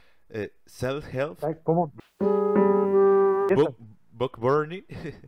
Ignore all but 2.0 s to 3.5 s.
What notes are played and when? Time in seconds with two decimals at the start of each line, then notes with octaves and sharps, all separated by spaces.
2.21 G3 G#4
2.56 G3
2.92 G4